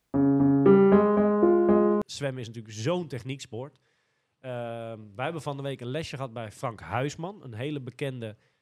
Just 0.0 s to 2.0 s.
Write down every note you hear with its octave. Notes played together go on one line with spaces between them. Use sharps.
C#3
C#3
G3
G#3
G#3
F4
G#3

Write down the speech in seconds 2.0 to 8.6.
Zwemmen is natuurlijk zo'n technieksport. Ehm, wij hebben van de week een lesje gehad bij Frank Huisman, een hele bekende